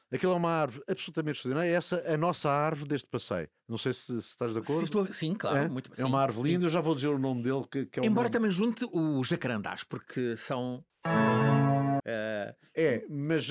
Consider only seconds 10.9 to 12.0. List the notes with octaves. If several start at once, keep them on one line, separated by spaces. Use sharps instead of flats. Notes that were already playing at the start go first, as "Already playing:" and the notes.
A2 E3 A3 E4 A4 C#5
C#3
B2
C#3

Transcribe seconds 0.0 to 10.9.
Aquilo é uma árvore absolutamente extraordinária. Essa é a nossa árvore deste passeio. Não sei se, se estás de acordo. Estou, sim, claro. É, muito, é uma árvore linda. Eu já vou dizer o nome dele. Que, que é Embora nome... também junte os jacarandás, porque são.